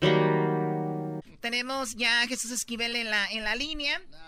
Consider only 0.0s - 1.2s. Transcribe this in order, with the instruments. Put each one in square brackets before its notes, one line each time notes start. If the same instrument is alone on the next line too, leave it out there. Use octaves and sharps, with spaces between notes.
[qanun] D#3 F#3 G3 A#3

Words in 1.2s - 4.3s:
Tenemos ya a Jesús Esquivel en la, en la línea.